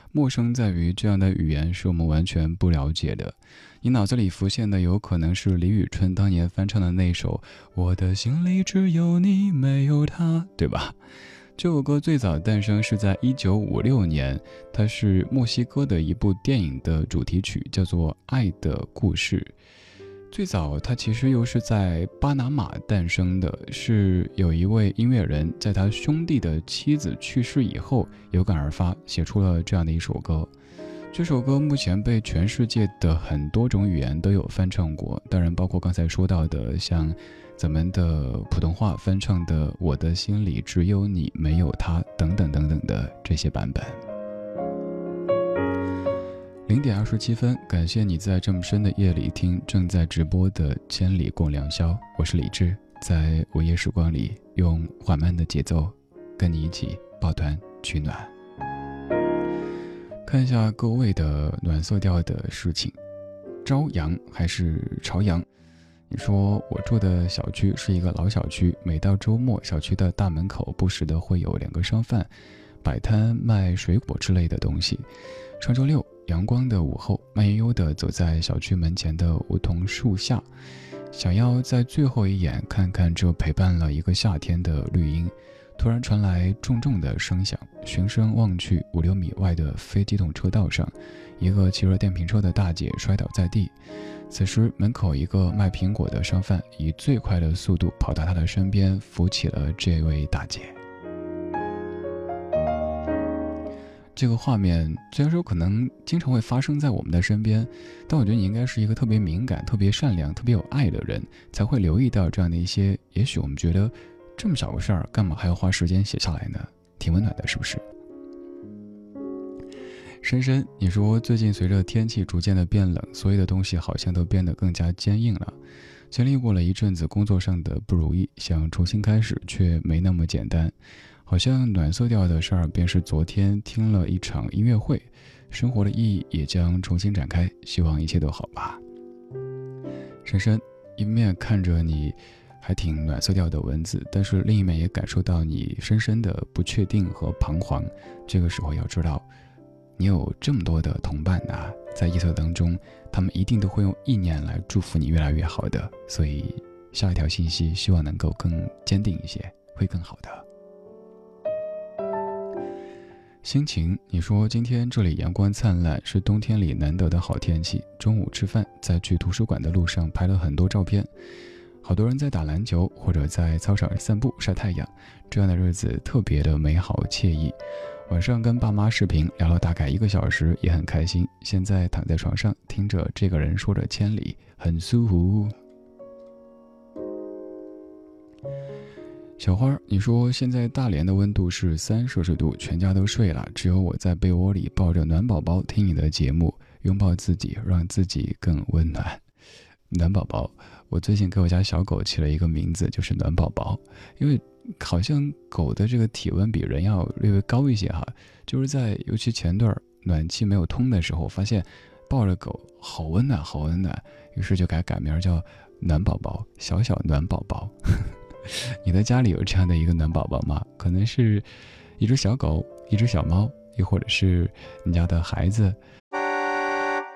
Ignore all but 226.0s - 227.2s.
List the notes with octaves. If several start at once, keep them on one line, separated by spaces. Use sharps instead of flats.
D4 G4 C#5 F#5 A#5 D6